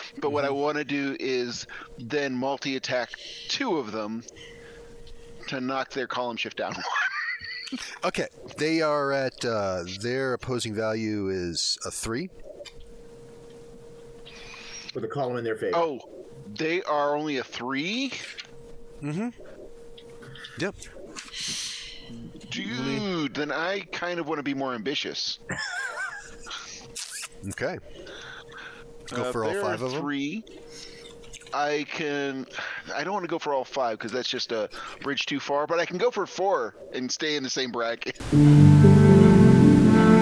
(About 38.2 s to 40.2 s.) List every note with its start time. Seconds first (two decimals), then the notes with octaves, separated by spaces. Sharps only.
38.32 D3 A3
38.57 G2
38.83 G3
39.08 F3
39.34 C3
39.60 D4
39.85 F3 A3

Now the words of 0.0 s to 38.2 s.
But what I want to do is then multi-attack two of them to knock their column shift down. Okay, they are at uh, their opposing value is a three. With a column in their favor. oh, they are only a three. Mm-hmm. Yep. Dude, then I kind of want to be more ambitious. Okay. Go Uh, for all five of them. three. I can. I don't want to go for all five because that's just a bridge too far. But I can go for four and stay in the same bracket.